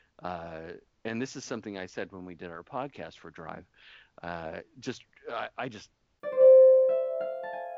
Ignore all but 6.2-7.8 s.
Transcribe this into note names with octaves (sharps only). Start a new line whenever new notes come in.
D5
C5
D5
E5
F5
A5
G#5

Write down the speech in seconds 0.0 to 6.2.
Uh, and this is something I said when we did our podcast for Drive. Uh, just I, I just